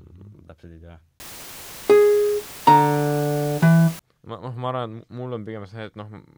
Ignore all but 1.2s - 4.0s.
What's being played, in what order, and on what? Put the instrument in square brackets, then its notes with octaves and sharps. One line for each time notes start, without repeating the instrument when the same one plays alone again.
[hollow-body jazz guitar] G#4
D3 A#5
E3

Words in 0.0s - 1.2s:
täpselt ei tea.